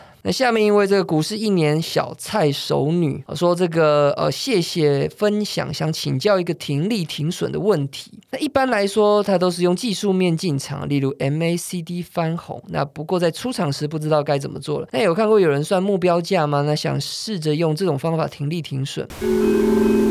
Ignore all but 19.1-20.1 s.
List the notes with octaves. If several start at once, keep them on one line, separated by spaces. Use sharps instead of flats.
A3 F#4 G#4
C4 E4 G4
A3 G4
C4 E4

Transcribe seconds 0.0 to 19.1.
那下面一位这个股市一年小菜熟女说这个呃谢谢分享，想请教一个停利停损的问题。那一般来说，它都是用技术面进场，例如 MACD 翻红。那不过在出场时不知道该怎么做了。那有看过有人算目标价吗？那想试着用这种方法停利停损。